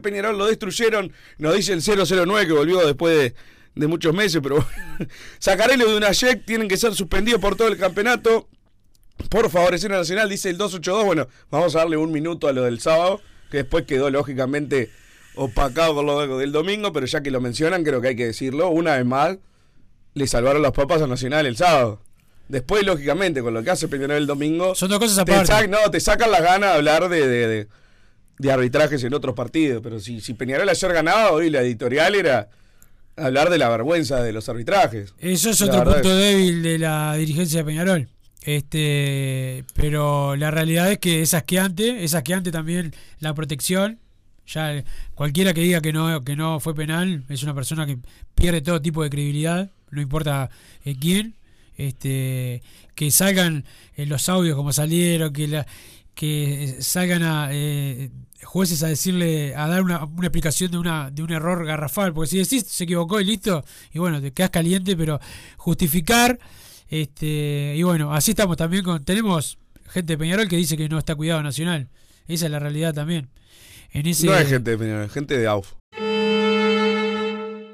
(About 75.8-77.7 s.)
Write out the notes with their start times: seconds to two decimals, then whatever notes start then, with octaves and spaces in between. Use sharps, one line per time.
75.97 G#3 A4